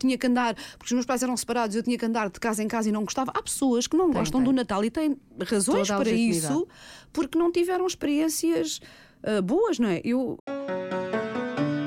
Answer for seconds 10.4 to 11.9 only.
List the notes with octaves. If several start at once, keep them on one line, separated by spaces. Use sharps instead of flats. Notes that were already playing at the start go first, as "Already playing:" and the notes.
C#4
F#3
F#3
A3
B3
D3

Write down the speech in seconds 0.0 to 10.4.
tinha que andar, porque os meus pais eram separados, eu tinha que andar de casa em casa e não gostava. Há pessoas que não gostam tem. do Natal e têm razões Toda para isso porque não tiveram experiências ah, boas, não é? Eu,